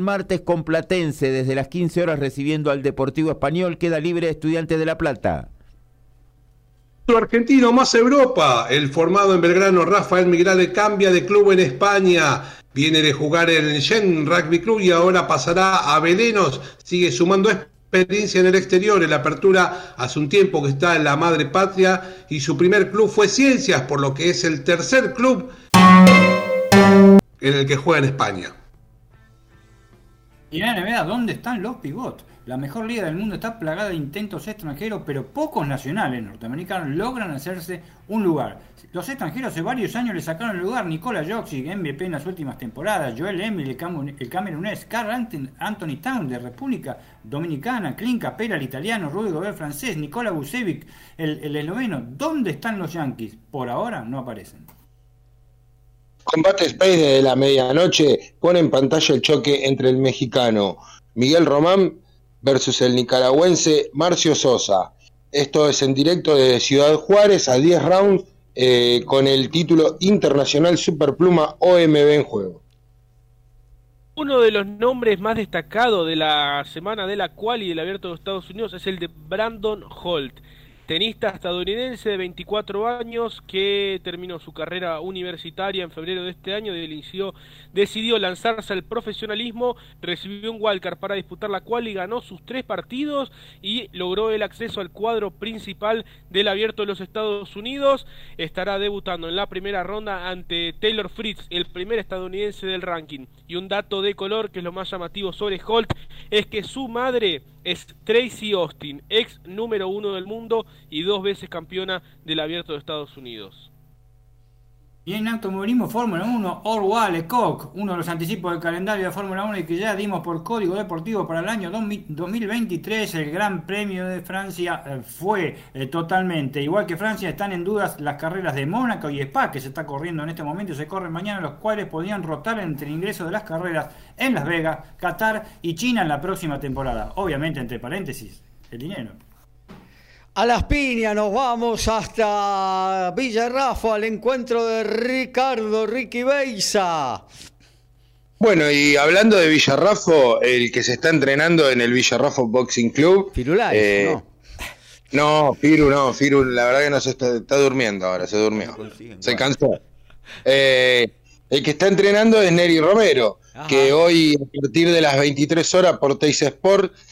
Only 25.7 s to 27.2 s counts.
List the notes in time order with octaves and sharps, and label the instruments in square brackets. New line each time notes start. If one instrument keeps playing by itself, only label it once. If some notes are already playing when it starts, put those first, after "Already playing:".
[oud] F#3
C5
G3